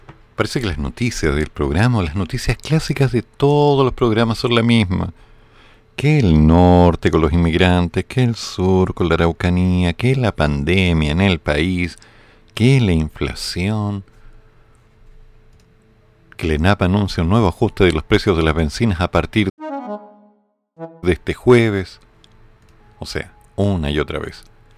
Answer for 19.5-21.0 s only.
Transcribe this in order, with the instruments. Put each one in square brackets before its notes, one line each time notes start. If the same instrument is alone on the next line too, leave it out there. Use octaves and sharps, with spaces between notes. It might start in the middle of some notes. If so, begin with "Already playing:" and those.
[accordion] D#4
C#4
B3
G#3
E3